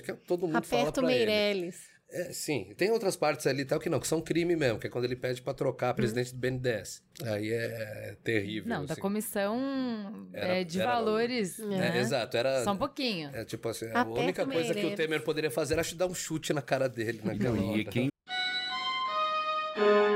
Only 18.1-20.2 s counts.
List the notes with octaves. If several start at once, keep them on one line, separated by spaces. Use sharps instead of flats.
F#5 B6
C6
D#5 D#6
G#3 F#5 A5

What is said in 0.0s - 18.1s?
Que todo mundo fala Aperta o pra ele. Meirelles. É, sim, tem outras partes ali e tal que não, que são crime mesmo, que é quando ele pede pra trocar a presidente do BNDES. Aí é terrível. Não, da assim. comissão Era- é, de era- valores. É, né? exato, era. Só um pouquinho. É tipo assim, a única coisa que o. Temer poderia fazer era te dar um chute na cara dele naquela Não, e quem